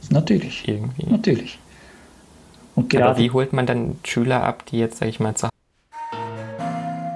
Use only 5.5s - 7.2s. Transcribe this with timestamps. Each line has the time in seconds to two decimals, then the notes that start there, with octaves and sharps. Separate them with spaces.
5.93 A#5
6.12 A2 A#4 A5
6.36 C#5
6.59 E3 A#3 C4 F5